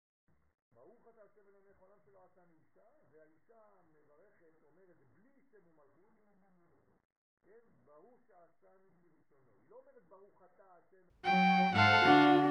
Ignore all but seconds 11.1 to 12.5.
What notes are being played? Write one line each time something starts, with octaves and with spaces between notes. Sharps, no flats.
F#3 G5
G#2 A4 C5 F5 F#5
D3 D4 F#4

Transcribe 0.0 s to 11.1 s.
ברוך אתה השם אלוהיך עולם שלא עשני אישה, והאישה מברכת, אומרת, בלי שם ומלכות, כן, ברוך שעשני ברצונו. היא לא אומרת ברוך אתה השם